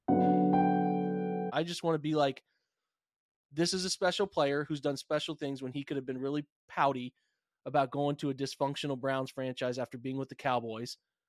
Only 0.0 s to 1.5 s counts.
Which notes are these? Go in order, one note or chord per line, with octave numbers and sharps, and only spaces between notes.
D3 F#3 B3 D4 F#5
G5